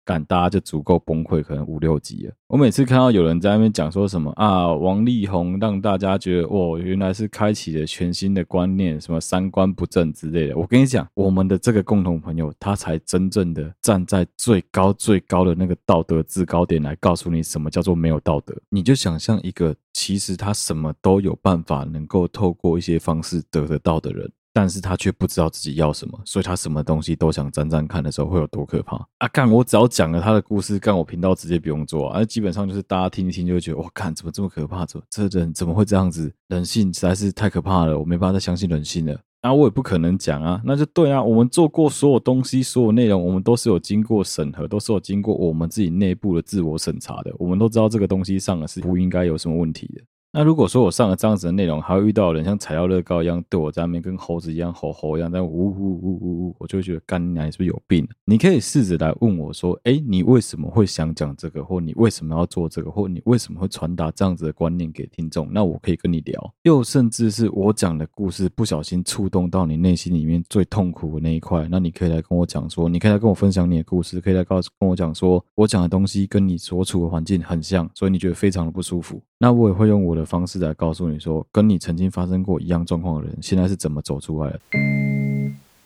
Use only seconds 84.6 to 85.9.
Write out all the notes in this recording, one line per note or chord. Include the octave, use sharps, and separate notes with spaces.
C#3 G#3 C7